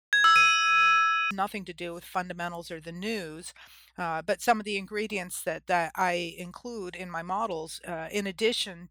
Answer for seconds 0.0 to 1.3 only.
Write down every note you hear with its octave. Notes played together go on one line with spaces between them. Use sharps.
G#6
E6
D#7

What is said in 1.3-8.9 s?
nothing to do with fundamentals or the news. Uh, but some of the ingredients that, that I include in my models, uh, in addition